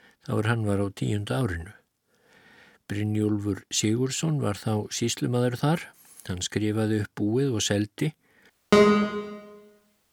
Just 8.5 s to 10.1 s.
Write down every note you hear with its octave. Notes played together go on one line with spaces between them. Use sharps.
G#3